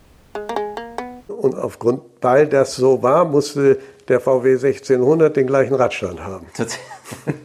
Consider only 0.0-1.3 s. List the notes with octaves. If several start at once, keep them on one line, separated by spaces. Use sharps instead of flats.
G#3
A#3
G#3
A#3
B3